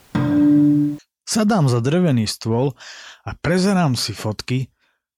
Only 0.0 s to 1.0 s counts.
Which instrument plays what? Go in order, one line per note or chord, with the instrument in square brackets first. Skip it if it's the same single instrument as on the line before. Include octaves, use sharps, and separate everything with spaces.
[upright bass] D3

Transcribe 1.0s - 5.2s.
sadám za drevený stôl a prezerám si fotky,